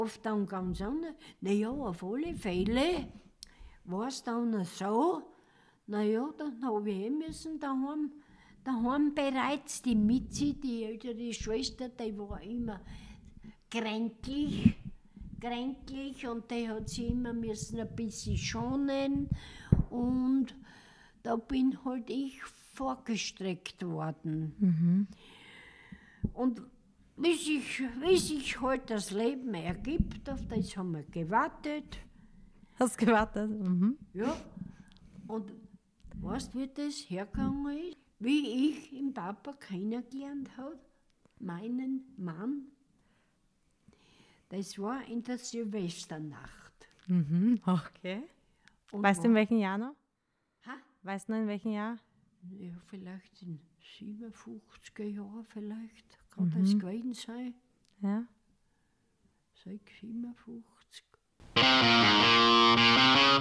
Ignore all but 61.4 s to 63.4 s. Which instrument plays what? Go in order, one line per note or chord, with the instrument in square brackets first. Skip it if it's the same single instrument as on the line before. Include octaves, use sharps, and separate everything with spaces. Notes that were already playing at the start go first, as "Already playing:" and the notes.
[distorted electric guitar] A#2
C3
A#2
G#2
A#2
A#2
C3
C#3